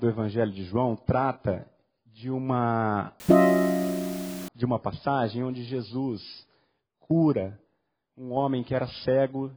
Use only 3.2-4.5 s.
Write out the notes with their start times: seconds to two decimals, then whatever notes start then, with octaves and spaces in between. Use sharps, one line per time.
3.29 F#3 C#4 F4 D#5 E5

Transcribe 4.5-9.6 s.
de uma passagem onde Jesus cura um homem que era cego